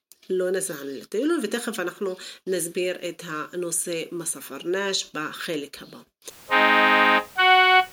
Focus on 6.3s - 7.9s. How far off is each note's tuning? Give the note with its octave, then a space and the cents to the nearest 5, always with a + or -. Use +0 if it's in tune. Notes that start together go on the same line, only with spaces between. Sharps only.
G#3 +15 C4 +0 D#4 +0
F#4 +0 F#5 +10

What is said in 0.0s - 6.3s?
לא נסענו לטיול ותכף אנחנו נסביר את הנושא מה ספרנש בחלק הבא.